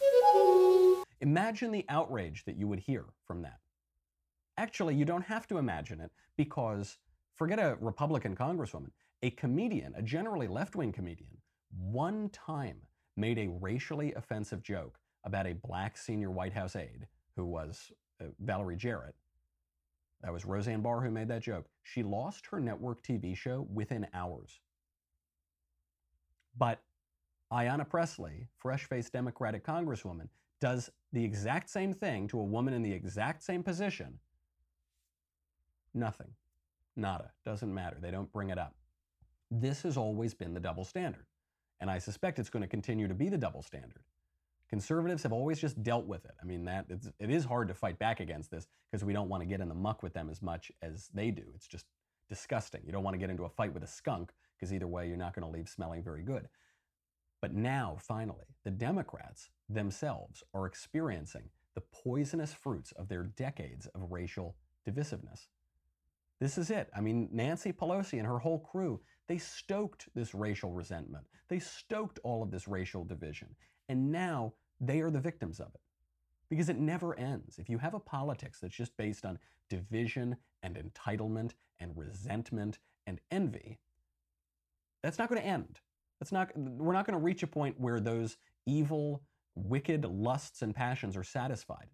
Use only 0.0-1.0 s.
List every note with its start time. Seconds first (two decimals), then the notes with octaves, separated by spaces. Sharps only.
0.01 C#5
0.12 B4
0.23 G#5
0.34 G4
0.44 F#4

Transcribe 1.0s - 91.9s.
Imagine the outrage that you would hear from that. Actually, you don't have to imagine it because forget a Republican congresswoman, a comedian, a generally left wing comedian, one time made a racially offensive joke about a black senior White House aide who was uh, Valerie Jarrett. That was Roseanne Barr who made that joke. She lost her network TV show within hours. But Ayanna Pressley, fresh faced Democratic Congresswoman, does the exact same thing to a woman in the exact same position. Nothing. Nada. Doesn't matter. They don't bring it up. This has always been the double standard. And I suspect it's going to continue to be the double standard. Conservatives have always just dealt with it. I mean, that it's, it is hard to fight back against this because we don't want to get in the muck with them as much as they do. It's just disgusting. You don't want to get into a fight with a skunk because either way, you're not going to leave smelling very good. But now, finally, the Democrats themselves are experiencing the poisonous fruits of their decades of racial divisiveness. This is it. I mean, Nancy Pelosi and her whole crew, they stoked this racial resentment. They stoked all of this racial division. And now they are the victims of it. Because it never ends. If you have a politics that's just based on division and entitlement and resentment and envy, that's not going to end. That's not, we're not going to reach a point where those evil, wicked lusts and passions are satisfied.